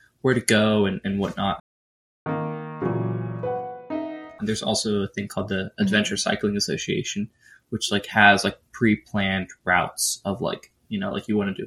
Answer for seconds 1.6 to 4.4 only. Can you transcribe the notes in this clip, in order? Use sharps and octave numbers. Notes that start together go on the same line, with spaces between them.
D#3 A#3
A#2 C#3 E3 F#3
B4 F#5
D#4 D#5 E5